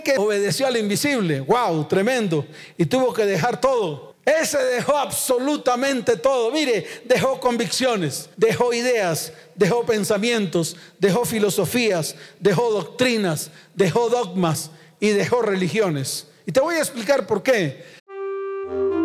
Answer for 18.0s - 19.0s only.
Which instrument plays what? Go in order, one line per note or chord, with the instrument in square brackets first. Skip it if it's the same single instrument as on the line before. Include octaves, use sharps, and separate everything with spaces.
[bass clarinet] G4
[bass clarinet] F2 [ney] G4
[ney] E4 [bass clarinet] F4